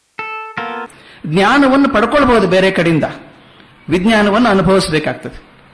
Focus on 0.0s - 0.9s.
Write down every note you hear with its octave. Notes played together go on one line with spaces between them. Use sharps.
A4
A#3 B3 F4 A4 A#4